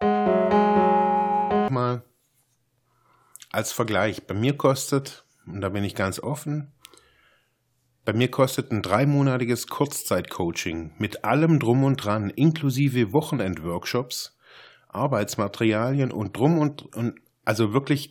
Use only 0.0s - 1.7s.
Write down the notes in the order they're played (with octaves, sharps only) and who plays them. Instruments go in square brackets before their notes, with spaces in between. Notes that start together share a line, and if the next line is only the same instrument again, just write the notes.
[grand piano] G#3 [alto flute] F#5
[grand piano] F#3 [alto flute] E5
[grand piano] G#3 [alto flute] G#5
[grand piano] F#3
[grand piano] G#3 [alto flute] F#5